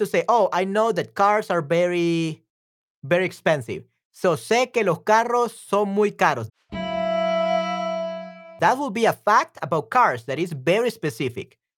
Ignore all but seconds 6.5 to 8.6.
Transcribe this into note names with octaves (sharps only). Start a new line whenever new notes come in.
F#3 E4 E5 F5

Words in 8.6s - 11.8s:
That would be a fact about cars that is very specific.